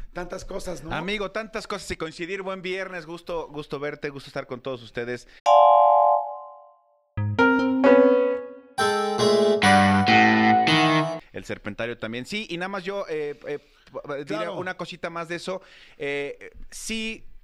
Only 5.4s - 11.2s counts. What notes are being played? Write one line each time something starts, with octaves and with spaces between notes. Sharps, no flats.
D5 F5 F#5 G#5 A5 C6
G#2
C4 A#4
C4
B3 C#4
G#3 A4 G5
A#2 G#3 A3
G2 B4 D5 F#5
A1 A2
D#3 E3